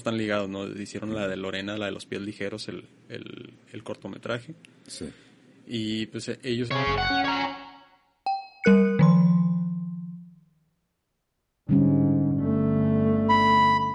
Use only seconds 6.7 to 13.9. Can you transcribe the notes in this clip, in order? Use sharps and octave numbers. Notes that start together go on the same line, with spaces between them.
C3 G#4 C#5
F#1
F#5
C#4
C#5 A#5
G5
G3 A#4 F#6 C#7
D#3 F3 C6
G#2 D3 G3 C#4
G1 A3
B5